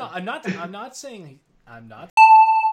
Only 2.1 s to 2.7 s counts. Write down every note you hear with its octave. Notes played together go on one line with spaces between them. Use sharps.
A5